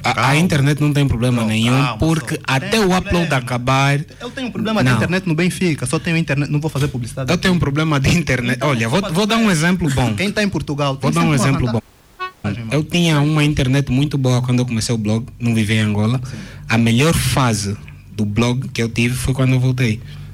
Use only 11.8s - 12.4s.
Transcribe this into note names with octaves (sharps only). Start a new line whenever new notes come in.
F#4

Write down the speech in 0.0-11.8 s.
a, a internet não tem problema Não, nenhum, calma, porque só. até Tem o upload problema. acabar, Eu tenho um problema de Não. internet no Benfica, só tenho internet, não vou fazer publicidade. eu tenho um problema de internet. Então, Olha, vou, vou dar um exemplo bom. Quem está em Portugal Vou tem dar um exemplo bom.